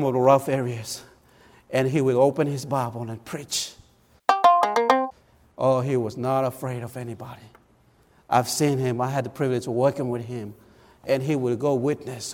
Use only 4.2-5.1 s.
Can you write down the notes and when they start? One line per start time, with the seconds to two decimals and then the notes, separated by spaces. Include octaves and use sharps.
4.29 G4
4.44 F4
4.63 G#3
4.76 A#3
4.90 C4